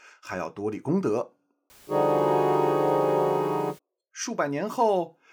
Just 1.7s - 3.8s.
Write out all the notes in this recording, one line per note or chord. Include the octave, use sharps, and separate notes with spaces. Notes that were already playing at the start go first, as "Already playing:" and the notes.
D3 F3 G3 D#4 F#4 G#4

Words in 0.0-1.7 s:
还要多立功德。